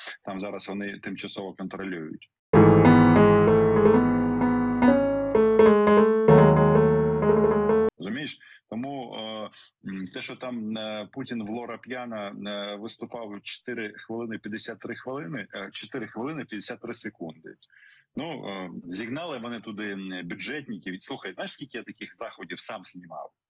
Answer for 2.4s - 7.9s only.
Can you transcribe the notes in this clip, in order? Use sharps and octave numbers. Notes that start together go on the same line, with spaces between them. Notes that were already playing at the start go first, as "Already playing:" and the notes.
G#1 G#2 E3 A3
B3
G#3
A3
G#3
A3
B3
B3
B3
C#4
A3
A3
G#3
G#3
A3
D#2 D#3 F#3 A3
G#3
G#3
A3
G#3
A3
G#3
A3
G#3
A3